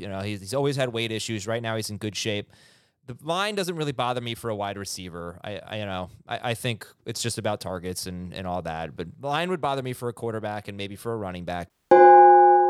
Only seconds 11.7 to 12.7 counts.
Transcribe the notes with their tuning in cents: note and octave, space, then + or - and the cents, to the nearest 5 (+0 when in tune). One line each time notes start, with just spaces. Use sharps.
F#4 -45 C5 +0 G#5 -25